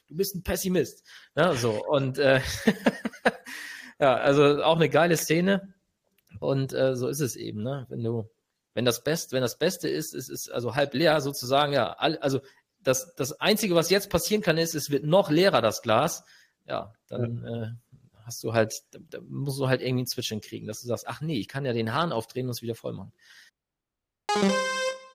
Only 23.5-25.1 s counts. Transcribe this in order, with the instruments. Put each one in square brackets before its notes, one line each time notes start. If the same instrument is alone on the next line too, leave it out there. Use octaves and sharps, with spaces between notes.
[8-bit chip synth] G#4
G#3
G3
C5